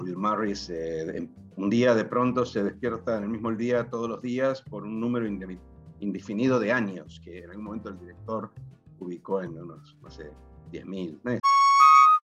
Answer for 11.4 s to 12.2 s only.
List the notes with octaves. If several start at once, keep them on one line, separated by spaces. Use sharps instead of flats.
C#6
D#6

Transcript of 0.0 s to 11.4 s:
Bill Murray, un día de pronto se despierta en el mismo día todos los días por un número indefinido de años, que en algún momento el director ubicó en unos, no sé, 10.000, nadie